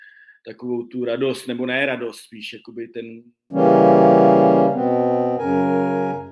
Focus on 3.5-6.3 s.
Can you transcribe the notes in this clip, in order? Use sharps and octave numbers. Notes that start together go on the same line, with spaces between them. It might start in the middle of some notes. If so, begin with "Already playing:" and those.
C#3 E3 G3 A#3 C#4
B2 B3 C4
F#2 C#3 A#4 G#5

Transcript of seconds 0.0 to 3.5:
takovou tu radost, nebo ne radost, spíš jakoby ten,